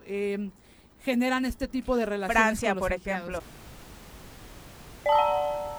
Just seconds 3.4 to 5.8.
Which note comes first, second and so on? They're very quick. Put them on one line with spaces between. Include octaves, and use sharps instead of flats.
D5 A5 E6 A#5 F#5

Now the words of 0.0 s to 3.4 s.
Eh, generan este tipo de relaciones. Francia, por ejemplo.